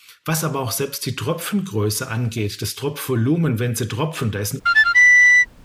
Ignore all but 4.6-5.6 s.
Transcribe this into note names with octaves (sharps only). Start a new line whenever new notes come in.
F6
A6
F6
B6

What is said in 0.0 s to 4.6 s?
was aber auch selbst die Tropfengröße angeht, das Tropfvolumen, wenn sie tropfen, da ist ein